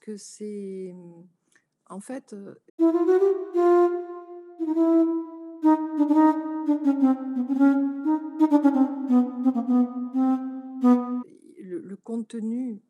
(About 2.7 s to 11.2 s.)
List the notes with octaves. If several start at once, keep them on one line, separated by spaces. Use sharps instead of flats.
E4
F4
F#4
G4
F4
E4
D#4
E4
D#4
D4
D4
D#4
D4
C#4
C4
B3
C#4
C4
C#4
D#4
D#4
D4
C#4
C4
B3
C4
A#3
B3
C4
B3